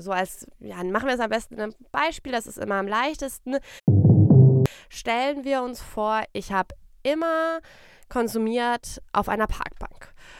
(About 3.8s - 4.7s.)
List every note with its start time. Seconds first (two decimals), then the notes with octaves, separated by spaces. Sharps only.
3.88 G2
4.05 G2
4.09 G#2
4.30 C3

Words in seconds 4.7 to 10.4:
Stellen wir uns vor, ich habe immer konsumiert auf einer Parkbank.